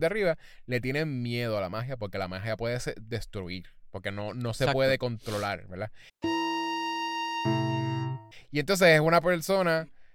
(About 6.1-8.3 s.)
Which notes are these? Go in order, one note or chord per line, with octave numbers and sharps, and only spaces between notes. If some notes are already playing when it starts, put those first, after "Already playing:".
E4 A#5
A2 C3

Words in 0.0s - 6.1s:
de arriba, le tienen miedo a la magia porque la magia puede destruir, porque no, no se Exacto. puede controlar, ¿verdad?